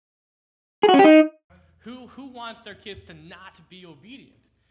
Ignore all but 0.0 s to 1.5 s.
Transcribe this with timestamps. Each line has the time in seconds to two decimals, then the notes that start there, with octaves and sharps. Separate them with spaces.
0.83 G#4
0.89 F#4
0.94 C#4
0.99 G4
1.04 D#4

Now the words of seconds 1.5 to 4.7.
Who, who wants their kids to not be obedient?